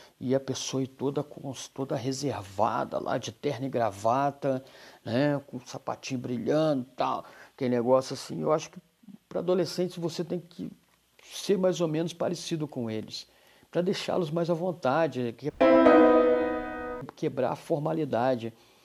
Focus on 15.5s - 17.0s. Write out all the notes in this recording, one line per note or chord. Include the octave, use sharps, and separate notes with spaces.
C4 E4
B3 D#4